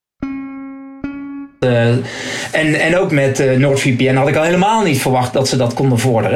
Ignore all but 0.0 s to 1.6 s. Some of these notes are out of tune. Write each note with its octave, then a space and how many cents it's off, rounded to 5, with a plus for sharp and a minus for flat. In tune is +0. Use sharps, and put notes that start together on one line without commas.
C#4 -40
C#4 +20